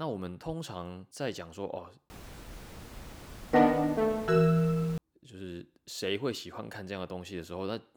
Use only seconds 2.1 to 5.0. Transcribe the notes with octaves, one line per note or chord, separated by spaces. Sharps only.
D#3 B3 D4 B4 D#5 A#6
A3
E3 F#4 A#4 E6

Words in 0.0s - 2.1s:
那我们通常在讲说哦，